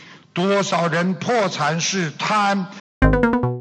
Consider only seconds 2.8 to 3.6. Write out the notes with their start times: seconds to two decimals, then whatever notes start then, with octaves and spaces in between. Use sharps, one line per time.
3.02 G#1 G#2 D#3 C4
3.13 B3
3.23 A#3
3.33 B3
3.43 B2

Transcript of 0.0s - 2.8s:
多少人破产是贪？